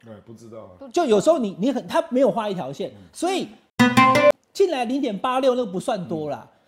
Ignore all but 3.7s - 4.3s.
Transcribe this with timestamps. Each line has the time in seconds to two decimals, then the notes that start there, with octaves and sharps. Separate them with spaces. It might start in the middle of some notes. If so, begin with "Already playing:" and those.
3.79 B3
3.97 C4
4.15 D4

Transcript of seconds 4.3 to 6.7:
进来零点八六那个不算多啦。